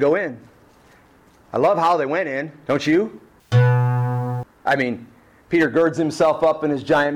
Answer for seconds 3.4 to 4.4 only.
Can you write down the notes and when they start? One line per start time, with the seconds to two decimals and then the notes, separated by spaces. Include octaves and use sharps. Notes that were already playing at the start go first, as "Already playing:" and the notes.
3.52 B2